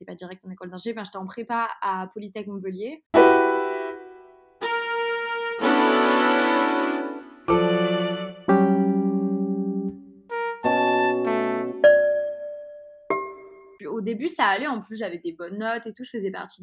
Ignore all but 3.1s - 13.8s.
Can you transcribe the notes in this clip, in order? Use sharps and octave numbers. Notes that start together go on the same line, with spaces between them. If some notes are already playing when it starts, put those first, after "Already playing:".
E4 F#4 G4 B4
A#4
B3 C#4 D4 E4 F#4 A4
F3 F#3 A4 D5 D6 F#6
F#3 G3 C#4 G4
A#4
B2 C#4 A5
A3
D5
G4